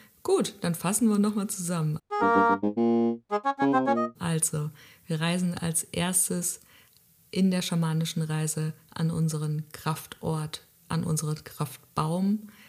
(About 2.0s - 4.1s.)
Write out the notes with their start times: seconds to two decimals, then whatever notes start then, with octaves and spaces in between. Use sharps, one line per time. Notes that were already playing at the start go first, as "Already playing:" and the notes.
2.11 G#4
2.21 G2 A#3 A#4
2.35 G2
2.49 G2
2.63 G#2
2.77 A#2
3.31 G#3 G#4
3.45 C#4 C#5
3.59 C#3 C#4 C#5
3.73 C3 C4 C5
3.86 A#2 C#4 C#5
3.96 D#5